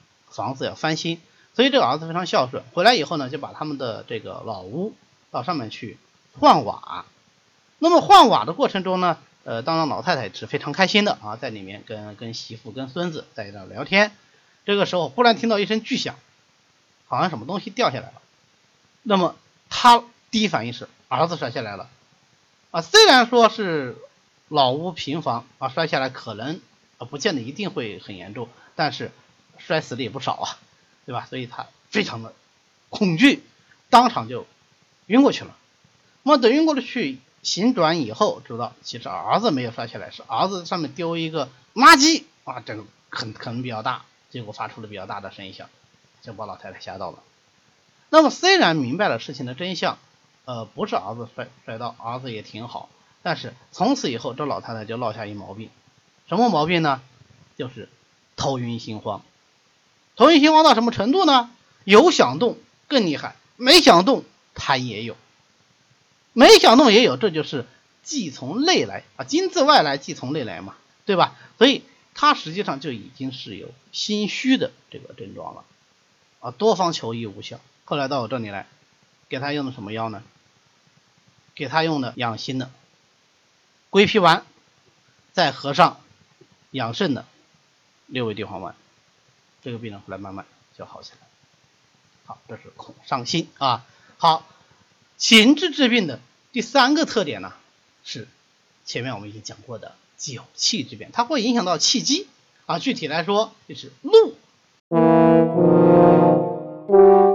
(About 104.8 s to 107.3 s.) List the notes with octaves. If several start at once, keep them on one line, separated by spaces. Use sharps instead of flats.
E3 A#3
B2 D#3 F3
G3 F#4 G4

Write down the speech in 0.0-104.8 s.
房子要翻新，所以这个儿子非常孝顺，回来以后呢，就把他们的这个老屋到上面去换瓦。那么换瓦的过程中呢，呃，当然老太太是非常开心的啊，在里面跟跟媳妇跟孙子在那聊天，这个时候忽然听到一声巨响。好像什么东西掉下来了，那么他第一反应是儿子摔下来了啊。虽然说是老屋平房啊，摔下来可能啊不见得一定会很严重，但是摔死的也不少啊，对吧？所以他非常的恐惧，当场就晕过去了。那么等晕过了去，醒转以后知道其实儿子没有摔下来，是儿子上面丢一个垃圾啊，这个可可能比较大，结果发出了比较大的声响。就把老太太吓到了。那么虽然明白了事情的真相，呃，不是儿子摔摔到，儿子也挺好。但是从此以后，这老太太就落下一毛病，什么毛病呢？就是头晕心慌。头晕心慌到什么程度呢？有想动更厉害，没想动他也有，没想动也有，这就是既从内来啊，金自外来，既从内来嘛，对吧？所以他实际上就已经是有心虚的这个症状了。啊，多方求医无效，后来到我这里来，给他用的什么药呢？给他用的养心的归脾丸，再合上养肾的六味地黄丸，这个病人后来慢慢就好起来。好，这是恐伤心啊。好，情志治病的第三个特点呢，是前面我们已经讲过的酒气之变，它会影响到气机啊。具体来说，就是怒